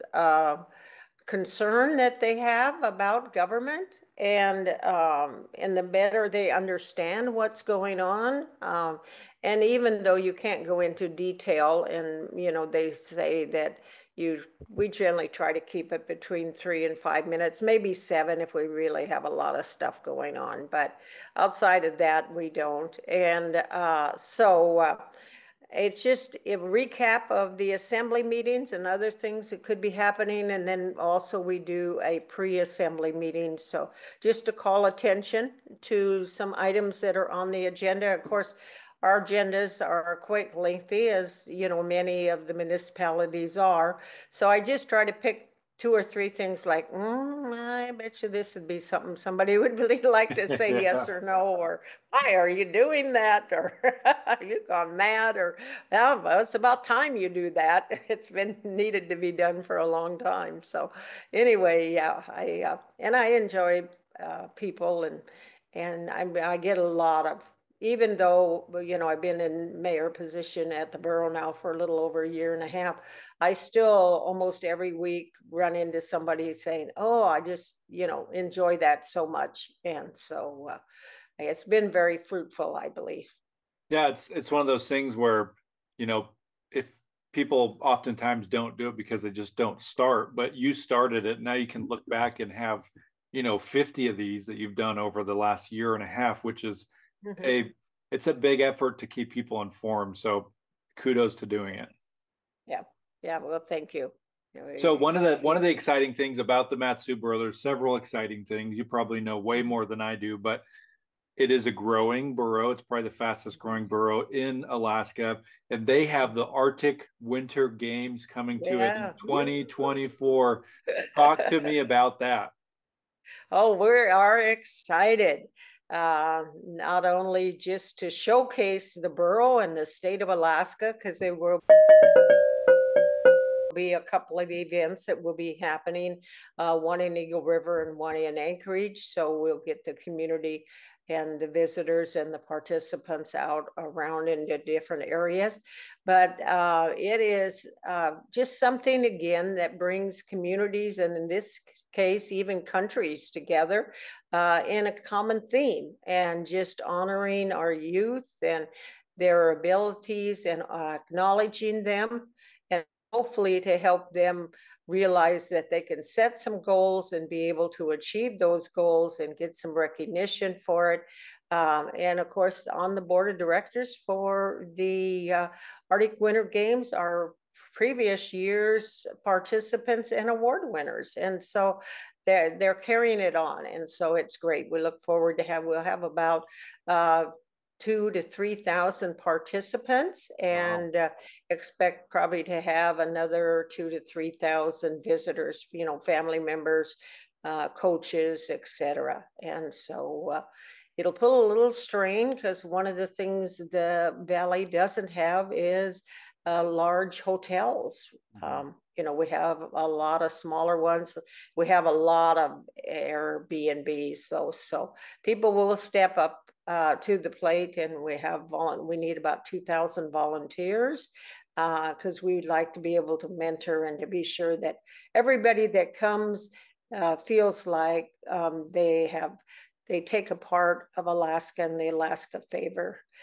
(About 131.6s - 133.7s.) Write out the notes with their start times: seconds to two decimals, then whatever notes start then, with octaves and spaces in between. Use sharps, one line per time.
131.70 D#5
131.89 D#5
132.03 D5
132.16 C5
132.30 D5
132.68 C5
132.96 D5
133.25 C5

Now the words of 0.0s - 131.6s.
uh, concern that they have about government and um, and the better they understand what's going on um, and even though you can't go into detail and you know they say that you we generally try to keep it between three and five minutes maybe seven if we really have a lot of stuff going on but outside of that we don't. And uh, so uh, it's just a recap of the assembly meetings and other things that could be happening. And then also we do a pre-assembly meeting. So just to call attention to some items that are on the agenda. Of course, our agendas are quite lengthy as you know many of the municipalities are. So I just try to pick two or three things like, mm, I bet you this would be something somebody would really like to say yeah. yes or no, or why are you doing that? Or you've gone mad? Or well, it's about time you do that. It's been needed to be done for a long time. So anyway, yeah, I uh, and I enjoy uh, people and and I, I get a lot of even though you know I've been in mayor position at the borough now for a little over a year and a half, I still almost every week run into somebody saying, "Oh, I just you know enjoy that so much," and so uh, it's been very fruitful, I believe. Yeah, it's it's one of those things where you know if people oftentimes don't do it because they just don't start, but you started it. Now you can look back and have you know 50 of these that you've done over the last year and a half, which is. Mm-hmm. a it's a big effort to keep people informed. So kudos to doing it. Yeah. Yeah. Well, thank you. So one of the one of the exciting things about the Mat-Su Borough, there's several exciting things. You probably know way more than I do, but it is a growing borough. It's probably the fastest growing borough in Alaska. And they have the Arctic Winter Games coming to yeah. it in 2024. Talk to me about that. Oh, we are excited uh, not only just to showcase the borough and the state of Alaska, because there will